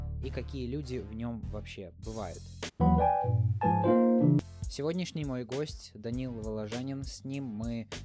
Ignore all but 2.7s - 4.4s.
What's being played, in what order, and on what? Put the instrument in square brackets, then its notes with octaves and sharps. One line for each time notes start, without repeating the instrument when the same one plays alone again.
[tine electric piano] D#2 E3 F#3 B4 F#5 B5
B4 D5 G5 G#5
G2 A#2
G#2 F3 G#3 B4 G#5 A5
A#3 D#4 F4 C5
C#3 E3 D4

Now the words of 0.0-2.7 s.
и какие люди в нем вообще бывают.